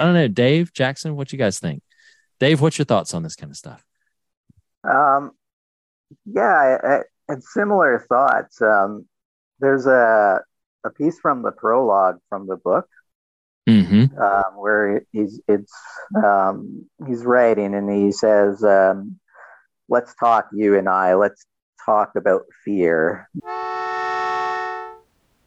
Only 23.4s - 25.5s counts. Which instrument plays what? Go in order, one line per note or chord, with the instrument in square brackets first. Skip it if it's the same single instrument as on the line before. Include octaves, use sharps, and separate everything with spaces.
[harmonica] F#4 A4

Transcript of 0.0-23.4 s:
I don't know dave jackson what you guys think? Dave what's your thoughts on this kind of stuff? Um yeah I, I, and similar thoughts. Um there's a a piece from the prologue from the book Mm-hmm. um, where he's it's um, he's writing and he says, um, "Let's talk, you and I. Let's talk about fear.